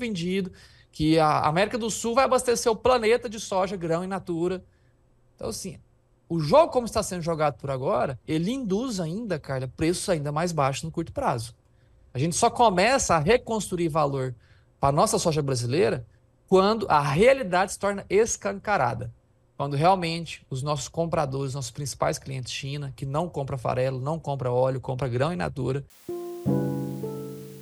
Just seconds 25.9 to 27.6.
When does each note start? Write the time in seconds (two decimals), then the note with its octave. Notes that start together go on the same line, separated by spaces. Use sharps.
26.09 F4
26.46 C#3 G3 C#4 E4 B4
27.03 A4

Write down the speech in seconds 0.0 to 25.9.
vendido, que a América do Sul vai abastecer o planeta de soja, grão e natura. Então, assim, o jogo como está sendo jogado por agora, ele induz ainda, Carla, preços ainda mais baixos no curto prazo. A gente só começa a reconstruir valor para a nossa soja brasileira quando a realidade se torna escancarada. Quando realmente os nossos compradores, nossos principais clientes China, que não compra farelo, não compra óleo, compra grão in natura,